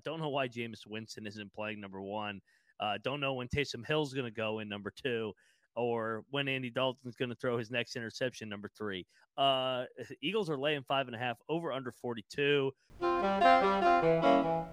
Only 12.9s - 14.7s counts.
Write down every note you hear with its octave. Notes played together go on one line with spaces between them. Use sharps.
C4 F4
G3
C4 F4
G3
C4 F4
E3
G3 A#3 C#4 E4
E3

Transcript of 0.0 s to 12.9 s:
don't know why Jameis Winston isn't playing number one. Uh, don't know when Taysom Hill's going to go in number two or when Andy Dalton's going to throw his next interception, number three. Uh, Eagles are laying five and a half over under 42.